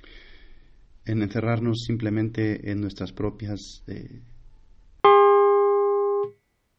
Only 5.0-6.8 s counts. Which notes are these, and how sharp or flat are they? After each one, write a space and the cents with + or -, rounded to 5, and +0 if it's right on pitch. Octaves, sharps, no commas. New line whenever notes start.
G#4 -45 C6 +25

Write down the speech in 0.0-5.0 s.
en encerrarnos simplemente en nuestras propias eh,